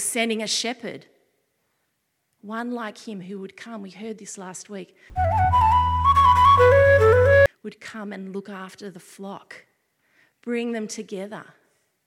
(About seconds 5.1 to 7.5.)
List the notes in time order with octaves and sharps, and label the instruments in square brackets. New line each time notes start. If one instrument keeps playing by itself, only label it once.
[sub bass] E2 [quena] F#5
[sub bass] F#2 [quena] E5
[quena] A5
F#5
[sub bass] E2
[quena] B5
A5
B5
C#6
C#6
B5
B5
[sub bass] F#2 [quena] C#6
[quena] B4
C#5
[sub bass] F#2
[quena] A4
B4
C#5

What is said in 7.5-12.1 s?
would come and look after the flock, bring them together